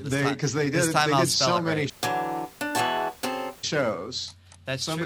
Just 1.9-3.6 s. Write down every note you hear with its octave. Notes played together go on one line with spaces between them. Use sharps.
D3 E3 F#3
D4
E2 E3 G#3 E4 F#4 A5
F#2 C#3 C4 A4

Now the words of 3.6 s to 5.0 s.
shows. That's so true.